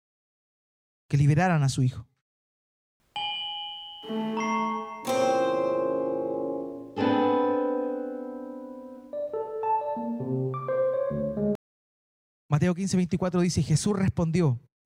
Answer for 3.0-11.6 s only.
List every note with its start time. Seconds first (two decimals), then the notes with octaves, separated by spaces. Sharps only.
3.16 G#5 F#7 G7
4.05 A3
4.37 A#5 C#6 C7
5.05 E2 A#2 C#3 C4 C#4 C5
6.96 B3 C4 D4 G#4 A4
9.13 D5
9.34 A4
9.63 A5
9.81 D5
9.96 A#3
10.20 C3
10.54 D6
10.68 C5
10.94 C#5
11.10 D2
11.37 G#3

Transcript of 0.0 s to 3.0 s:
que liberaran a su hijo.